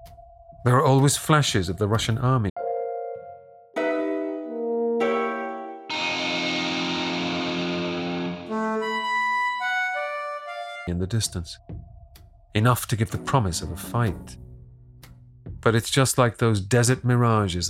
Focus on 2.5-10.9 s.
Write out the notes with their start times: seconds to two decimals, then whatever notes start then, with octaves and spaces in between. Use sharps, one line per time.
2.57 A#4 C5 C#5 F5
3.76 D#4 G4 B4 E5
4.44 A#3
5.00 E4 G4 C#5
5.90 F2 D#4
8.49 A3
8.81 B5
9.03 B5
9.61 F#5
9.95 D5
10.47 F5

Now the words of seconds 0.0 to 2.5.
There are always flashes of the Russian army